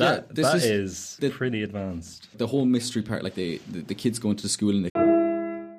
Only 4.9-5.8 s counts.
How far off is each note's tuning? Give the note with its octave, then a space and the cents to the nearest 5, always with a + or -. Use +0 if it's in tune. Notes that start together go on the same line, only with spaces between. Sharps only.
G#3 -25 E4 +25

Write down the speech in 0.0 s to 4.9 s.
Yeah, this that is- is, the- pretty advanced. the whole mystery part, like they, the, the kids go into the school and they